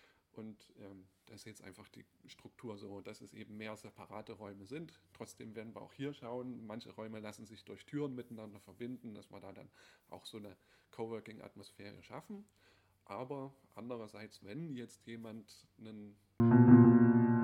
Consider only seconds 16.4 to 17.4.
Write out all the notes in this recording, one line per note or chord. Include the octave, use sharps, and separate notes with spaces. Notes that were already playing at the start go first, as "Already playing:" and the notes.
Already playing: A#2
B2
B2
A#2
A#2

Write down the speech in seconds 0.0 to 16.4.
Und ähm, das ist jetzt einfach die Struktur so, dass es eben mehr separate Räume sind. Trotzdem werden wir auch hier schauen, manche Räume lassen sich durch Türen miteinander verbinden, dass wir da dann auch so eine Coworking-Atmosphäre schaffen. Aber andererseits, wenn jetzt jemand einen